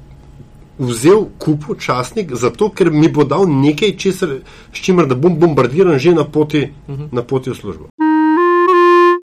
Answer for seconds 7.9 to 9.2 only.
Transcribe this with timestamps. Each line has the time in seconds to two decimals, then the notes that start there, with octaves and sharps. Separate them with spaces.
8.00 D#4
8.37 F4
8.67 F#4
8.73 F4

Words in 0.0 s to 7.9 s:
vzel kupu časnik, zato ker mi bo dal nekaj, česar, s čimer da bom bombardiran že na poti, uh. -huh. na poti v službo.